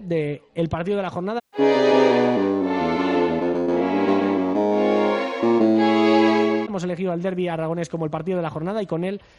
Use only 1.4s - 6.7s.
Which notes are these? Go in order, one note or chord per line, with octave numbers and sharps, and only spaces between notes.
C#3 D#4 G#4 B4 D5
C3
C3
B2
G2
F#2 D4 F4 A4
E2
F#2
F2
E2
F2
F2
F2 A#3 C#4 E4
F#2
G2
G2
G2
F#2
G#2
C4 F4 A#4 C#5
A#2
A2
E4 G#4 C#5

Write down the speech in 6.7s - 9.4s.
Hemos elegido al Derby Aragonés como el partido de la jornada y con él